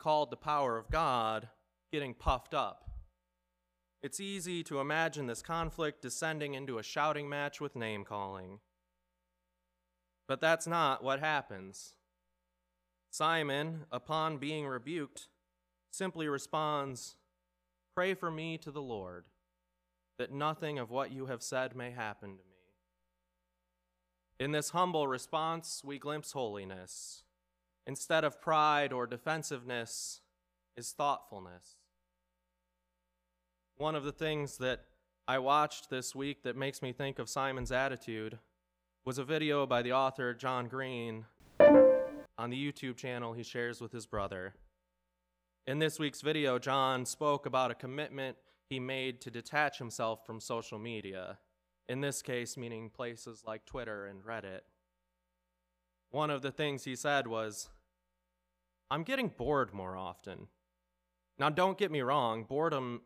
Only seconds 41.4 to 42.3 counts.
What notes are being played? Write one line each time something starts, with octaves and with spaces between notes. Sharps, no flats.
D5
D4
C5